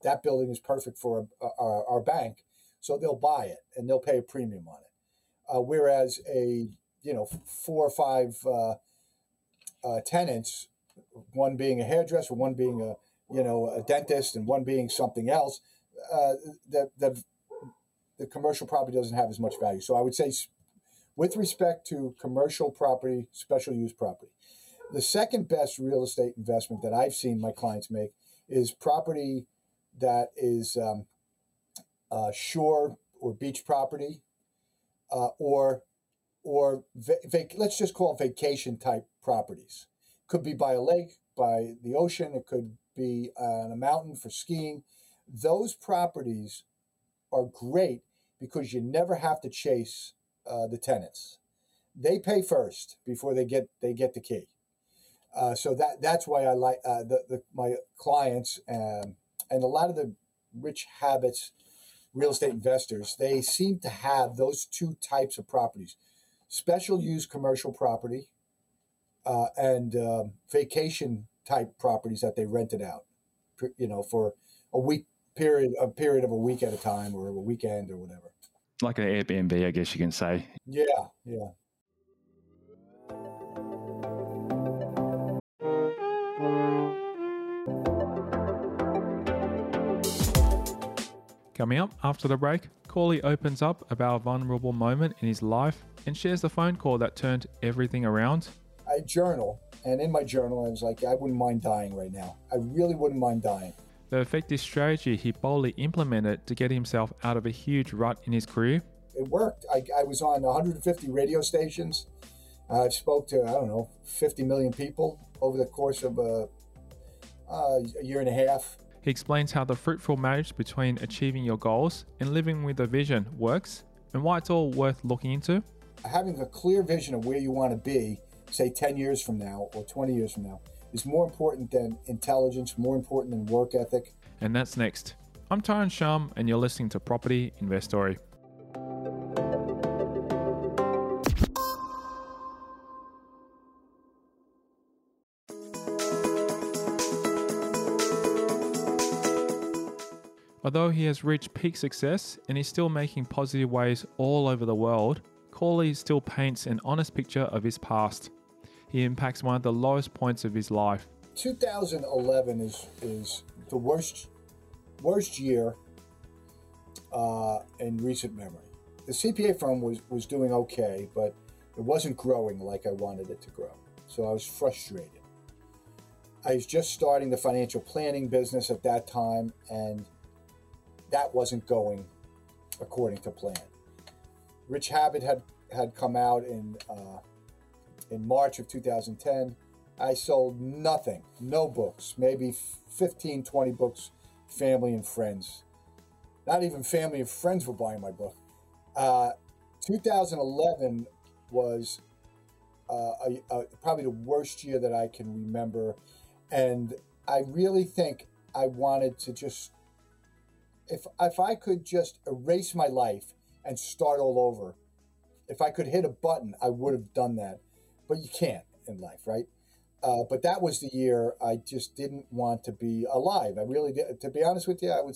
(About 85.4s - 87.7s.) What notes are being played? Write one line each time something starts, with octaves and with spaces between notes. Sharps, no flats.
C3 D#3 A#4
G#4
D3 G#4
G4
F4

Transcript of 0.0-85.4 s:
that building is perfect for a, our, our bank," so they'll buy it and they'll pay a premium on it. Uh, whereas a you know four or five uh, uh tenants one being a hairdresser, one being a you know a dentist, and one being something else, uh, the the the commercial property doesn't have as much value. So I would say, with respect to commercial property, special use property, the second best real estate investment that I've seen my clients make is property that is um, uh, shore or beach property, uh, or or va- vac- let's just call it vacation type properties could be by a lake, by the ocean, it could be on a mountain for skiing. Those properties are great because you never have to chase uh, the tenants. They pay first before they get they get the key. Uh, so that that's why I like uh, the, the, my clients um, and a lot of the rich habits real estate investors. They seem to have those two types of properties: special use commercial property uh, and um, vacation type properties that they rented out, you know, for a week period, a period of a week at a time or a weekend or whatever. Like an Airbnb, I guess you can say. Yeah, yeah.